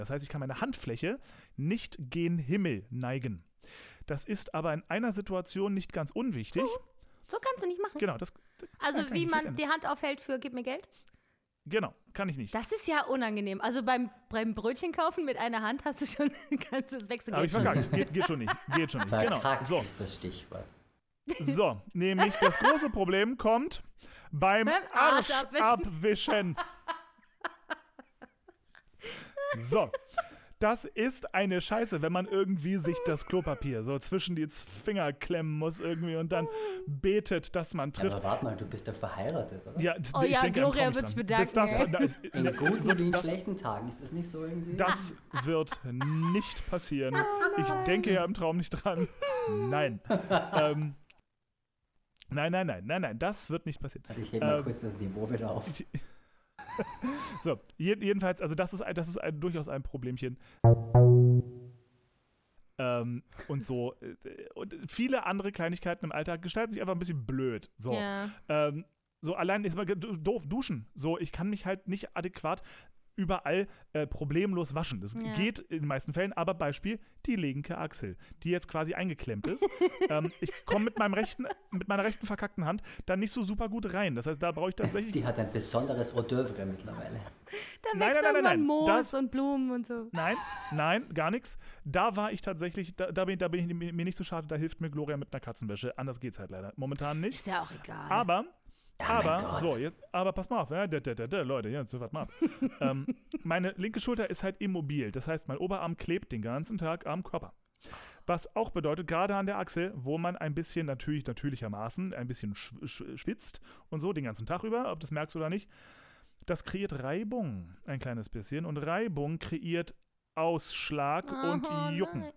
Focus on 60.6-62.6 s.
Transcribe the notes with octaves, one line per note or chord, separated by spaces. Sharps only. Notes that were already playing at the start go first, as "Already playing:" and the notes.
A#2
B2